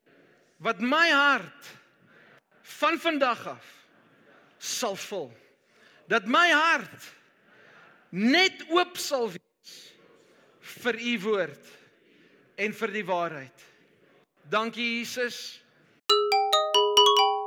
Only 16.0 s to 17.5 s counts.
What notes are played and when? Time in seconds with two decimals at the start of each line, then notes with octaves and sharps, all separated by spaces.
16.09 G#4 E6
16.32 G5
16.53 D#5 D#6
16.74 G#4 B5
16.97 G#4 B5
17.06 C#6
17.17 G5 B5